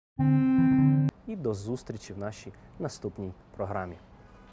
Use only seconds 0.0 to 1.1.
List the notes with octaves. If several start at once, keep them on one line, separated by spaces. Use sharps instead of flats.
D3 C4
E3
D#3
D3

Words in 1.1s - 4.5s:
І до зустрічі в нашій наступній програмі.